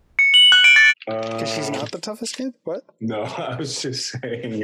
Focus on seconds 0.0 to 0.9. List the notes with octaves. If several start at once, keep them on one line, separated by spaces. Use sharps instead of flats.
C#7
F#7
F#6
D7
A6